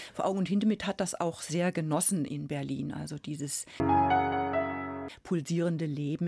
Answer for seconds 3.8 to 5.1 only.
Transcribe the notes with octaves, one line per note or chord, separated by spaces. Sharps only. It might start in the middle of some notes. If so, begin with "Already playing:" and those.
Already playing: F#2 C#3 E3
G#5
F#5
F#5
E5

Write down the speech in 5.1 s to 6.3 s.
pulsierende Leben.